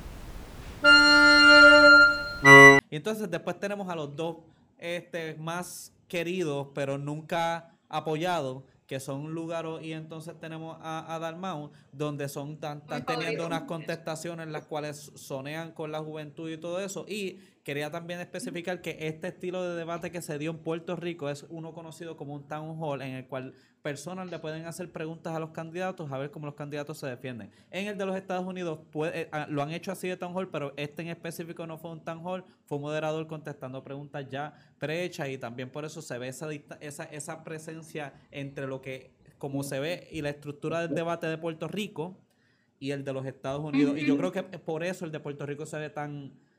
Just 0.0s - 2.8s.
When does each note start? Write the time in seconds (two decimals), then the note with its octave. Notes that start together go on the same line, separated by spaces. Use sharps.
0.84 D4 F6
2.45 C#3 B6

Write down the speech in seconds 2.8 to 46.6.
Y entonces después tenemos a los dos este, más queridos, pero nunca apoyados, que son Lugaro y entonces tenemos a, a Dalmau, donde son tan, teniendo unas contestaciones las cuales sonean con la juventud y todo eso. Y quería también especificar que este estilo de debate que se dio en Puerto Rico es uno conocido como un town hall en el cual personas le pueden hacer preguntas a los candidatos a ver cómo los candidatos se defienden. En el de los Estados Unidos puede, eh, ah, lo han hecho así de town hall, pero este en específico no fue un town hall, fue un moderador contestando preguntas ya prehechas y también por eso se ve esa, esa, esa presencia entre lo que, como se ve, y la estructura del debate de Puerto Rico y el de los Estados Unidos. Y yo creo que por eso el de Puerto Rico se ve tan